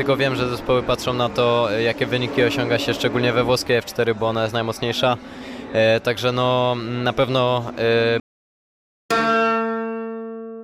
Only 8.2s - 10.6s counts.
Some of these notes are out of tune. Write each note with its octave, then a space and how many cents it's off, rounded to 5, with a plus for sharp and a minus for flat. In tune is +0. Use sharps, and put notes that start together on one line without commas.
A3 +45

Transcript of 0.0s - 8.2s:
tylko wiem, że zespoły patrzą na to, e, jakie wyniki osiąga się szczególnie we włoskiej F4, bo ona jest najmocniejsza. E, Także no, na pewno e,